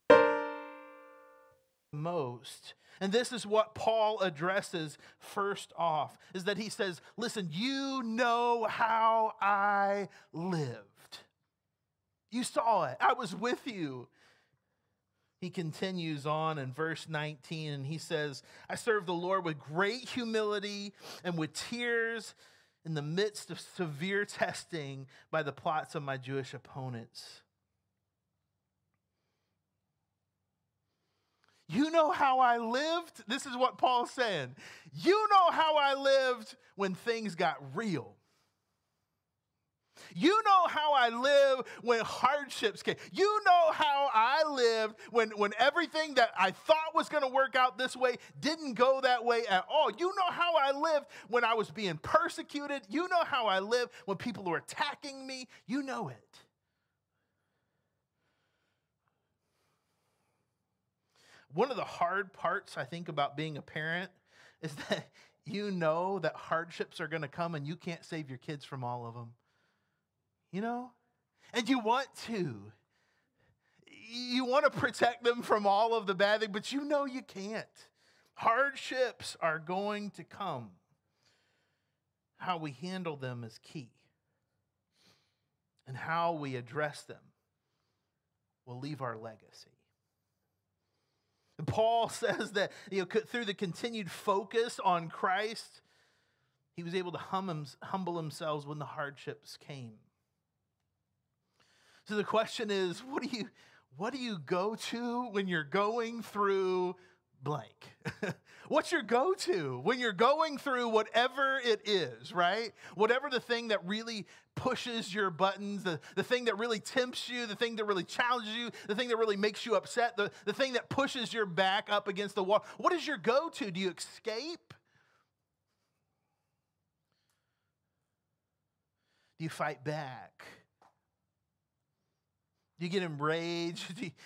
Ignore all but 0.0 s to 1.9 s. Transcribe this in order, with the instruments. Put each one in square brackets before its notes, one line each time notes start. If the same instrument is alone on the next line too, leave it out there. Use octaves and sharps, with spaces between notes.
[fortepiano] D4 A#4 C5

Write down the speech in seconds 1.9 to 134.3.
most. And this is what Paul addresses first off is that he says, "Listen, you know how I lived. You saw it. I was with you he continues on in verse 19 and he says, I serve the Lord with great humility and with tears in the midst of severe testing by the plots of my Jewish opponents. You know how I lived? This is what Paul's saying. You know how I lived when things got real. You know how I live when hardships came. You know how I lived when, when everything that I thought was going to work out this way didn't go that way at all. You know how I lived when I was being persecuted. You know how I lived when people were attacking me. You know it. One of the hard parts, I think, about being a parent is that you know that hardships are going to come and you can't save your kids from all of them you know? And you want to. You want to protect them from all of the bad things, but you know you can't. Hardships are going to come. How we handle them is key. And how we address them will leave our legacy. Paul says that you know, through the continued focus on Christ, he was able to hum, humble himself when the hardships came. So the question is, what do you what do you go to when you're going through blank. What's your go to when you're going through whatever it is, right? Whatever the thing that really pushes your buttons, the, the thing that really tempts you, the thing that really challenges you, the thing that really makes you upset, the, the thing that pushes your back up against the wall. What is your go to? Do you escape? Do you fight back? Do you get enraged? You,